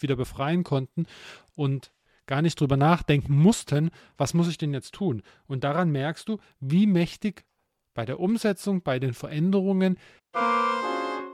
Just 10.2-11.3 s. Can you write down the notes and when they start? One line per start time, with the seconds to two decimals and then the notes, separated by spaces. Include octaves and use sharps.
10.35 A#3 B4 C5 F5 D6
10.82 C#4 D4 F4 F#4 G#4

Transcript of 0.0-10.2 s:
wieder befreien konnten und gar nicht drüber nachdenken mussten, was muss ich denn jetzt tun? Und daran merkst du, wie mächtig bei der Umsetzung, bei den Veränderungen